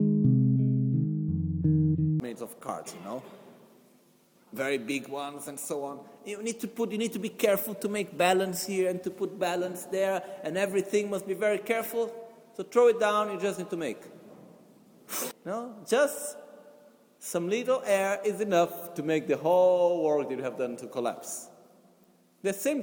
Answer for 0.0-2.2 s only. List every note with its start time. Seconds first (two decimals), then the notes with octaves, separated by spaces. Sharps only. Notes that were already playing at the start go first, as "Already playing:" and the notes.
Already playing: D#3 G#3
0.24 C3
0.59 G#3
0.93 D#3
1.28 F2
1.64 D#3
1.98 D#3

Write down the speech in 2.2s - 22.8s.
made of cards, you know. Very big ones and so on. You need to put, you need to be careful to make balance here and to put balance there, and everything must be very careful. So throw it down, you just need to make. No, just some little air is enough to make the whole work that you have done to collapse. The same